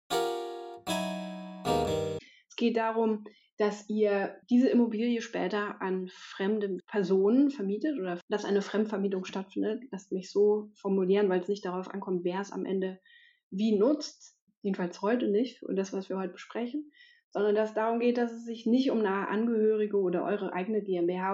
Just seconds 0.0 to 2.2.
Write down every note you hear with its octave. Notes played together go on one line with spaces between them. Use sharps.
C#4 F4 G4 A#4 F#5
F#3 D#4 E4 G#5
D#2 B2 G#3 A#3 D#4
G2 D#3